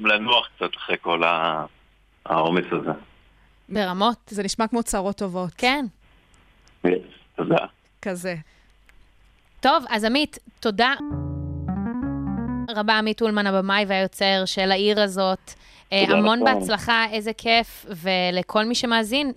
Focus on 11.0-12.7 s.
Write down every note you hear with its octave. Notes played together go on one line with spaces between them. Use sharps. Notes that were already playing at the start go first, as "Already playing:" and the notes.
Already playing: D4
E2 C#3
F#3
G3
A#3
B3
C#2 C#3 C#4
G3
A#3
B3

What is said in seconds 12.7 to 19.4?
רבה, עמית אולמן, הבמאי והיוצר של העיר הזאת. אה, תודה המון לכם. בהצלחה, איזה כיף, ולכל מי שמאזין,